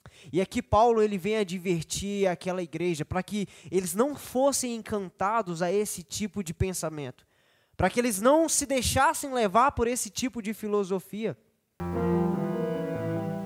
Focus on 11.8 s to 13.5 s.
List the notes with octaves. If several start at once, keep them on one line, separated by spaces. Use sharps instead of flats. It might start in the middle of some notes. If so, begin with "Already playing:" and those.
Already playing: F2
F3 A#3
G3
E3 F3
A#3
C#4
A2
G3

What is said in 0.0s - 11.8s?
E aqui Paulo ele vem advertir aquela igreja para que eles não fossem encantados a esse tipo de pensamento, para que eles não se deixassem levar por esse tipo de filosofia.